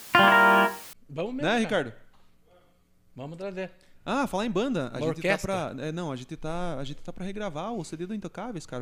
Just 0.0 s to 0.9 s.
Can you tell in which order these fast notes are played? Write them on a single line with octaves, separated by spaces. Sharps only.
F4 G3 A#3 E4 A#4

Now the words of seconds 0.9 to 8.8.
Vamos mesmo. né, cara. Ricardo? Vamos trazer. Ah, falar em banda, a Uma gente orquestra? tá pra. é, não, a gente tá. A gente tá pra regravar o CD do Intocáveis, cara.